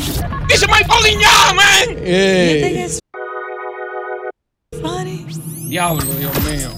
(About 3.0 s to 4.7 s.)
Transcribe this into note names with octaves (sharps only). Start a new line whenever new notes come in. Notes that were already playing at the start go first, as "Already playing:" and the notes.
F#4 G#4 B4 D#5 F#5